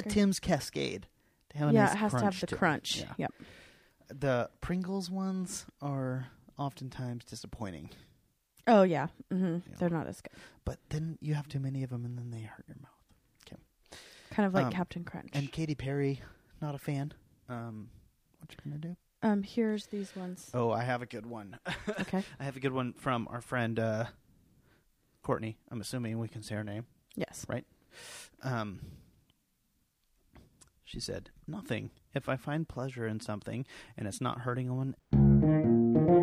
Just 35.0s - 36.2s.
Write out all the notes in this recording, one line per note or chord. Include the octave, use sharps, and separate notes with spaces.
C#2
D#3
A#2
D#3
F3